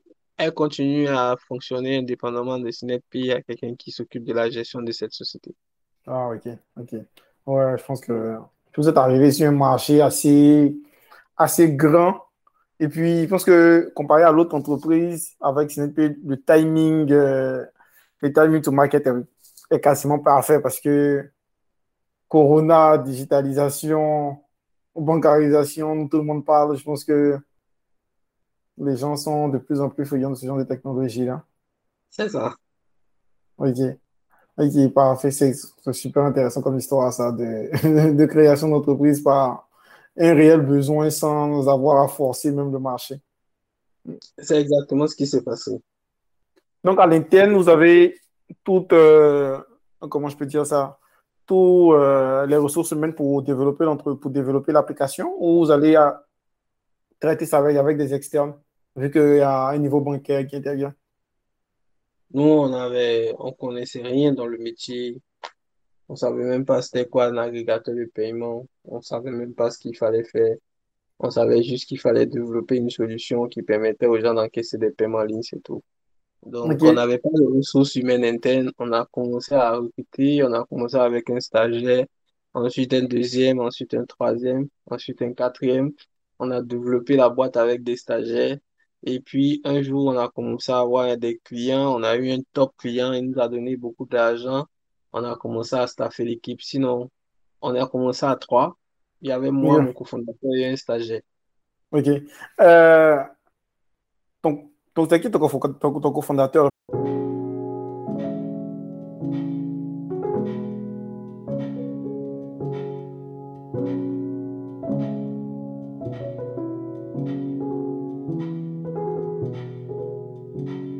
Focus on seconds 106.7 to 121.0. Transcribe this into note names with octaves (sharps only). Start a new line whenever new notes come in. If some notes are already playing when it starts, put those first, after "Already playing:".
B4
B2 F#3 C#4 G#4
E3 G#3 C#4 E5
C#5
E5
C#3 E3 C#4
F#4
G#4
B2 G#3 B3 B4
C#3 G#3 B3 C#5
B4
G#4
C#3 F#3 C#4 G#4
B2 F#3 C#4 B4
E5
C#3 G#3 C#4 C#5
B2 B3 E5
E5
C#5
B4
E4
C#3 F#3 B3
G#4
F#4
E3 B3
B4
G#4
F#4
G#4
B2 B3
G#4
B4
C#3 F#3 B3